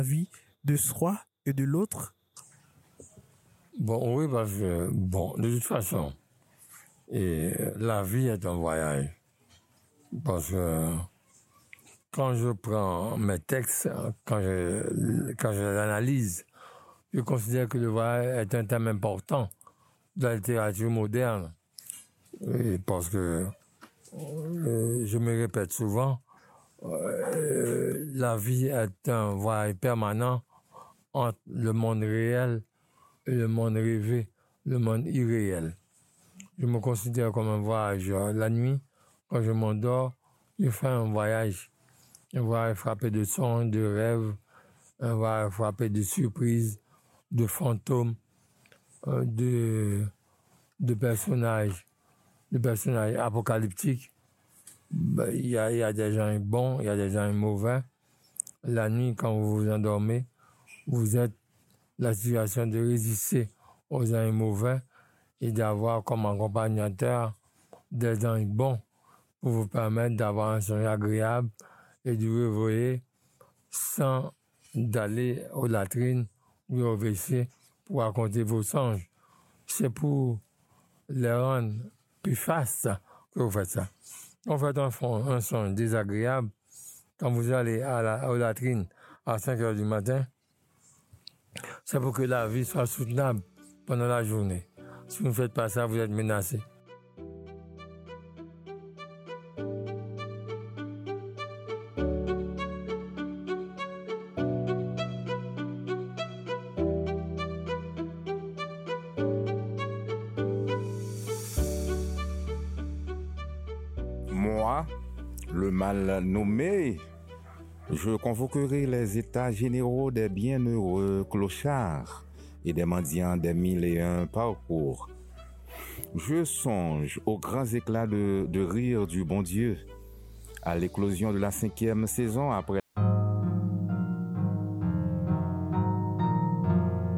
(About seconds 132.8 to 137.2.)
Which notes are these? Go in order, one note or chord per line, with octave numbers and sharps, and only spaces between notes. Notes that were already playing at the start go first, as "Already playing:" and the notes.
G#2 F#3 D#5
G#2 F3
A#2 F#3 F5
G#2 D#3 F#3
F2 C3 F3
F#2 D#3 F#3
G#2 D#3 F#3 A#5
A#2 F3 A#5
F#2
F3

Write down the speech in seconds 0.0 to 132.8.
vie de soi et de l'autre? Bon, oui, parce que, bon, de toute façon, et la vie est un voyage. Parce que quand je prends mes textes, quand je, quand je les analyse, je considère que le voyage est un thème important de la littérature moderne. Parce que euh, je me répète souvent, euh, la vie est un voyage permanent entre le monde réel et le monde rêvé, le monde irréel. Je me considère comme un voyageur. La nuit, quand je m'endors, je fais un voyage. Un voyage frappé de sons, de rêves, un voyage frappé de surprises, de fantômes, euh, de, de personnages le personnage apocalyptique, ben, il y, a, y a des gens bons, il y a des gens mauvais. La nuit, quand vous vous endormez, vous êtes la situation de résister aux gens mauvais et d'avoir comme accompagnateur des gens bons pour vous permettre d'avoir un songe agréable et de réveiller sans d'aller aux latrines ou au WC pour raconter vos songes. C'est pour les rendre plus fast que vous faites ça. On fait un, un son désagréable quand vous allez à la, latrine à 5 heures du matin. C'est pour que la vie soit soutenable pendant la journée. Si vous ne faites pas ça, vous êtes menacé. Mal nommé, je convoquerai les états généraux des bienheureux clochards et des mendiants des mille et un parcours. Je songe aux grands éclats de, rire du bon Dieu, à l'éclosion de la cinquième saison après